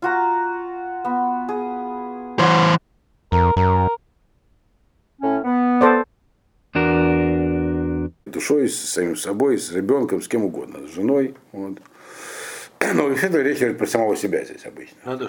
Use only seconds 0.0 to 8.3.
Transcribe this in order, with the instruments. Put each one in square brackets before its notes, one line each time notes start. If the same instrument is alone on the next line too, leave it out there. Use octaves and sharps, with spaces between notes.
[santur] F4 F#4 A#5
B3
G#4
[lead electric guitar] E3 C5 [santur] F#4 C#5
[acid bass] F2 [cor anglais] A#4
[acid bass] F#2 [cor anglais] A#4
[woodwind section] A2 C#4
B3
[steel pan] A4 C5 D5
[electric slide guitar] E2 D4 F#4 A#4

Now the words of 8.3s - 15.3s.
душой, со самим собой, с ребенком, с кем угодно, с женой, вот. но это речь идет про самого себя здесь обычно. Надо